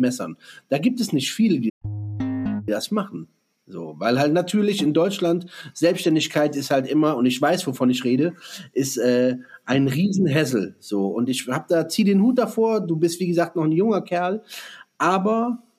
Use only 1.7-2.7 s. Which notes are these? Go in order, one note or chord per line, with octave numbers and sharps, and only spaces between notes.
G#2
C4
G#3